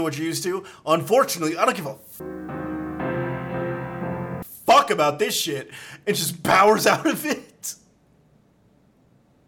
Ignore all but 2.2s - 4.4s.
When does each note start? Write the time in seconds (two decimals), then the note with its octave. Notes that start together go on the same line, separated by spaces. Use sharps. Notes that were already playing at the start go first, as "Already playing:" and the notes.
Already playing: D#2 D#3 F#3 C4 F#4
2.49 D#2 D#3 F#3 C4 F#4
2.99 C#2 C3 F3 C4
3.49 C#2 C3 F3 C4
4.00 F#1 F2 C3 F3 A#3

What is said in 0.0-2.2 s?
what you're used to. Unfortunately, I don't give a